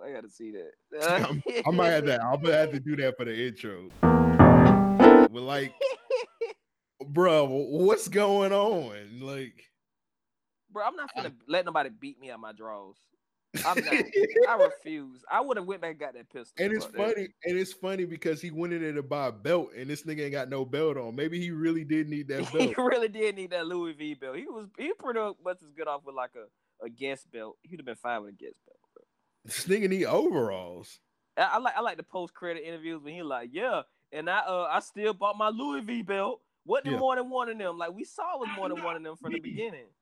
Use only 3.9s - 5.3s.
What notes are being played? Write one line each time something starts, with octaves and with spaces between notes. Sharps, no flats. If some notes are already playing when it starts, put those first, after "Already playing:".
E2 A#3
E1 A1 B2
G3
B3 C4 D4 E4 A4 A#4